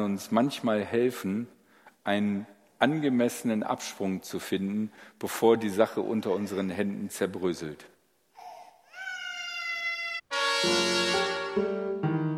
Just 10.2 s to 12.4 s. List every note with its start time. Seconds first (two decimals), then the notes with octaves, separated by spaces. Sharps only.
10.33 D4 A#4 C#5
10.63 F#1 F3
11.14 G4
11.56 G3 A3
12.03 D#3 E3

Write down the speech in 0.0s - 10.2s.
uns manchmal helfen, einen angemessenen Absprung zu finden, bevor die Sache unter unseren Händen zerbröselt.